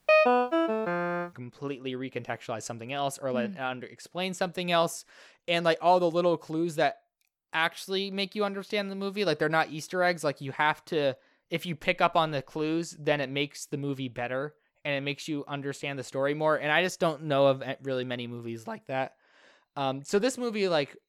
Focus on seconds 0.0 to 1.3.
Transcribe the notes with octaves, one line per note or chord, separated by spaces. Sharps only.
D#5
B3
E4
A3
F3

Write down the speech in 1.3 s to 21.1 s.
completely recontextualize something else or let Mm. under explain something else and like all the little clues that actually make you understand the movie like they're not easter eggs like you have to if you pick up on the clues then it makes the movie better and it makes you understand the story more. And i just don't know of really many movies like that. Um so this movie like